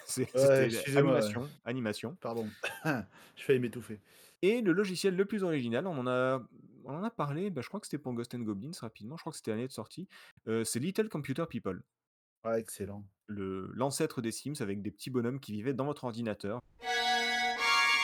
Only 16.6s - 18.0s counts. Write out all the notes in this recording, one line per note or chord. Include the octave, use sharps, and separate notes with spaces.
A#3 F#5 G#6 B6
A#5 C#6 D6 F6 G#6 C7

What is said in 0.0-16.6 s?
C'est- Ouais, C'était animation, pardon. Je failli m'étouffer. Et le logiciel le plus original, on en a, on en a parlé, bah, je crois que c'était pour Ghost and Goblins rapidement, je crois que c'était l'année de sortie. Euh, c'est Little Computer People, Ah, excellent. le- l'ancêtre des Sims avec des petits bonhommes qui vivaient dans votre ordinateur.